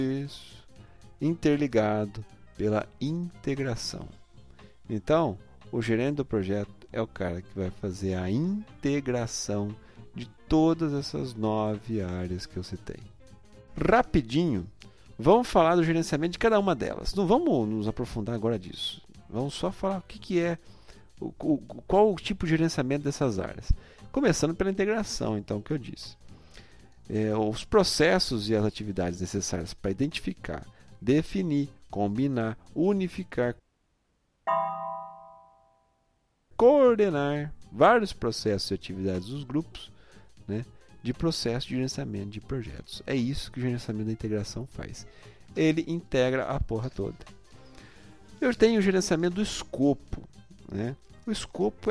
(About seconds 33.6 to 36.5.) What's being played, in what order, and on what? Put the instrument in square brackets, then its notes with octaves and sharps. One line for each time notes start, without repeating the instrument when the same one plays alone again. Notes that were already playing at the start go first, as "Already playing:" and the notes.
[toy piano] E5 G5 B5 C6 D#6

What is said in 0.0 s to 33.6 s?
isso interligado pela integração. Então, o gerente do projeto é o cara que vai fazer a integração de todas essas nove áreas que eu citei. Rapidinho, vamos falar do gerenciamento de cada uma delas. Não vamos nos aprofundar agora disso. Vamos só falar o que, que é, o, o, qual o tipo de gerenciamento dessas áreas. Começando pela integração, então, que eu disse. É, os processos e as atividades necessárias para identificar, definir, combinar, unificar,